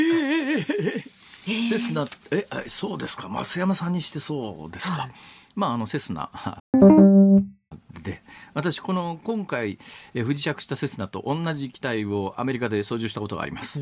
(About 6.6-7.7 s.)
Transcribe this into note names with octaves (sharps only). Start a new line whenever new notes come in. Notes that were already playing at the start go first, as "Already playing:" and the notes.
C4
G3
D#4
G3